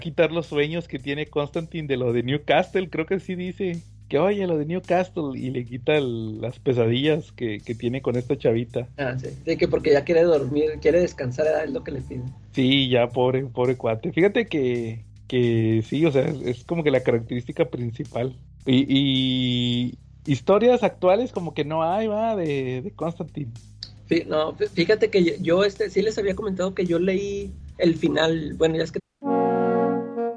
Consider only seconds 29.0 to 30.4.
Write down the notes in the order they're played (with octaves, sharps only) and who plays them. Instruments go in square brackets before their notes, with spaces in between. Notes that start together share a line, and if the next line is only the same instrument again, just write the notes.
[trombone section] B2 F#3 C#4 [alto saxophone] A#3
[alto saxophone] A#3